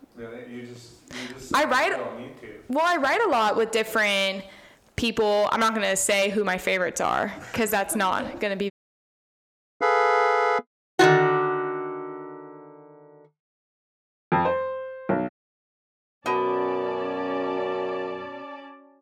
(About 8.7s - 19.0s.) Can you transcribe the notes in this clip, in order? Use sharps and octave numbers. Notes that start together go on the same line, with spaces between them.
G#4 A4 B4 F5
D3 D#3 F4 F#4
F2
C5
B1
F#2 B2 C#4 D5 A5